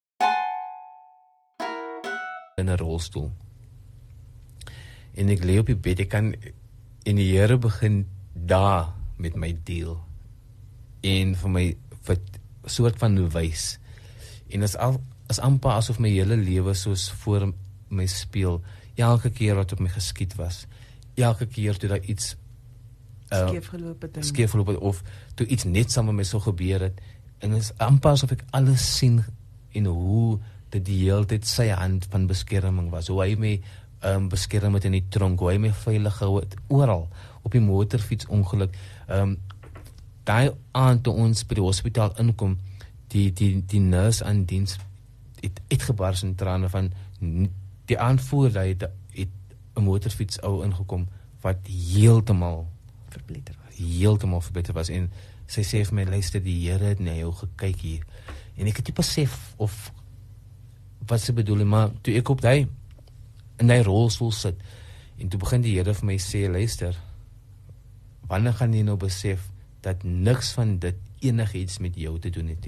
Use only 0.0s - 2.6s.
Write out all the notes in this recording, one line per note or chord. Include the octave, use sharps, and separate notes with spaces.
F#5 G#5 A5 C6
E4 F#4 A#4
E5 F#5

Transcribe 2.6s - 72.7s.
in 'n rolstoel. En ek lê op die bed, ek kan en die Here begin daar met my deel. En vir my vir soort van wys en is al is amper asof my hele lewe soos voor my speel. Elke keer wat op my geskied was. Elke keer toe daar iets uh, skeef geloop het skeef geloop het of toe iets net saam met my so gebeur het. En is amper asof ek alles sien in hoe dit die hele tyd sy hand van beskerming was. Hoe hy my um, beskerm het in die tronk. Hoe hy my veilig gehou het oral op die motorfiets ongeluk. Um, daai aand toe ons by die hospitaal inkom die die die nurse aan diens het uitgebars in trane van die aanvoerder het, het 'n motorfiets ou ingekom wat heeltemal verbeter was heeltemal verbeter was en sy sê vir my luister die Here het na jou gekyk hier. En ek het nie besef of wat sy bedoel maar toe ek op daai in daai rolstoel sit en toe begin die Here vir my sê luister wanneer gaan jy nou besef dat niks van dit enigiets met jou te doen het